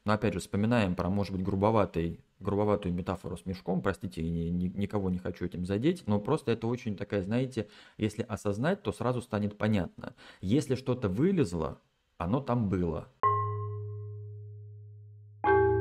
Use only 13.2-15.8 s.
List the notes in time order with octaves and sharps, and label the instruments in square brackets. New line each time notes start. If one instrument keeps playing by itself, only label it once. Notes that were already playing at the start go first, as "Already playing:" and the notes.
[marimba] G#2
E2 A2 G4 G6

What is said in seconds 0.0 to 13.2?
Но ну, опять же, вспоминаем про, может быть, грубоватый, грубоватую метафору с мешком, простите, ни, ни, никого не хочу этим задеть, но просто это очень такая, знаете, если осознать, то сразу станет понятно. Если что-то вылезло, оно там было.